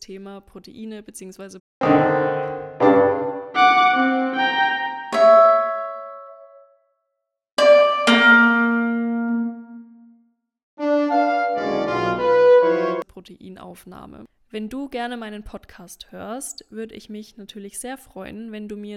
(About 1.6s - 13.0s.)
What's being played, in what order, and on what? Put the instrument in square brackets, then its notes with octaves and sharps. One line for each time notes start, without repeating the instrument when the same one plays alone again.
[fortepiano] D3 D#3 C4
[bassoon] G2 [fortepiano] C#3 D4
[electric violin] F#5 D6
C4
G5 A#5
[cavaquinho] C#5 E5
[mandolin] D5
A#3
[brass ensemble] D4
D4 B4 D5 F5
F#1 D3 G#3 C#4 D5
B1 F4
B4
F3 F#3 E4 F4 C5 C#5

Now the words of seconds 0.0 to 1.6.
Thema Proteine bzw.